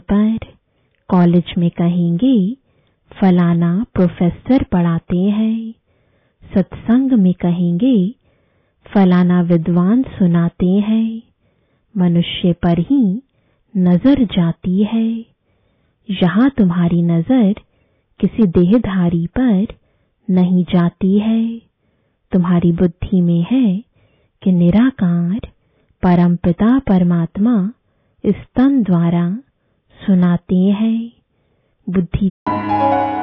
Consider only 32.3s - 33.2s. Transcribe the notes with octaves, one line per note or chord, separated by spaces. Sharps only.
G#2 B5
G#5
C#4
F#5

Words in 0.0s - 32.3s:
पर कॉलेज में कहेंगे, फलाना प्रोफेसर पढ़ाते हैं। सत्संग में कहेंगे, फलाना विद्वान सुनाते हैं। मनुष्य पर ही नज़र जाती है। यहाँ तुम्हारी नज़र किसी देहधारी पर नहीं जाती है। तुम्हारी बुद्धि में है कि निराकार परम पिता परमात्मा इस तन द्वारा सुनाते हैं। बुद्धि